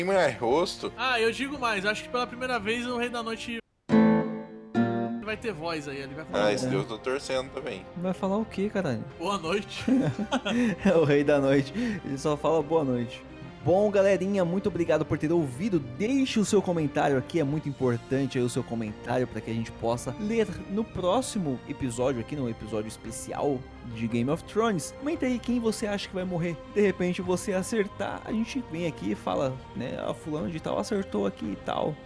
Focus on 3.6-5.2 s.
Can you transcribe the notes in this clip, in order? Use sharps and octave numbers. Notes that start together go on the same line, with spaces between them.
E2 E3 A3 C4
A#2 G3 A#3 F4